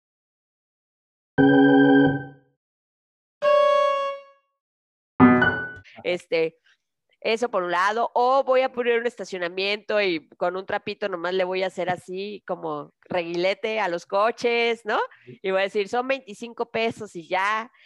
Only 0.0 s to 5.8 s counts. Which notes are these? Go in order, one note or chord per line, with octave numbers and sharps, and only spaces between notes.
C#3 C#4 G#4 B4 G5 G6
C#5 D5
B2
F#6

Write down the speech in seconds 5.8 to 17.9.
este, eso por un lado, o voy a poner un estacionamiento y con un trapito nomás le voy a hacer así como reguilete a los coches, ¿no? Y voy a decir, son 25 pesos y ya.